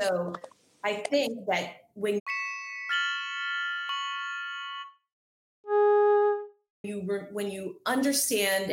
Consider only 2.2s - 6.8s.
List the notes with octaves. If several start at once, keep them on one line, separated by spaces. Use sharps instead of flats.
C#6 B6 C#7 E7
F6 A6 F#7 G7
C#6 F#7
G#4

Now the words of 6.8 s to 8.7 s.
you when you understand